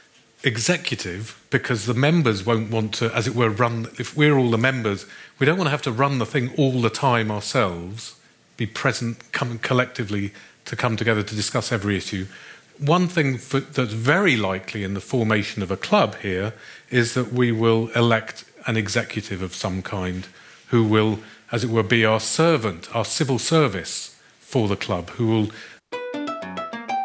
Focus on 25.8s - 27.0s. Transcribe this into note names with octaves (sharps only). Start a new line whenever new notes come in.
B4
D4
E5
F#2
E5
A#3
G5